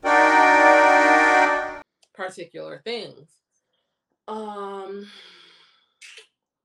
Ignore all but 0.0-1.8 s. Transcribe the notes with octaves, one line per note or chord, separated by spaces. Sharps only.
D4 D#4 F#4 A#4 D5 G5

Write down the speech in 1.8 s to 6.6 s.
particular things. Um